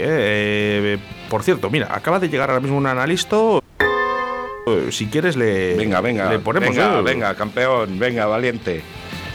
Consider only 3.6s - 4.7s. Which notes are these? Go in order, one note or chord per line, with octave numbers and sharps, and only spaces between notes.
B3 G#4 C5 A6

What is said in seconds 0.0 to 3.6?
eh. Eh, por cierto, mira, acaba de llegar ahora mismo un analista.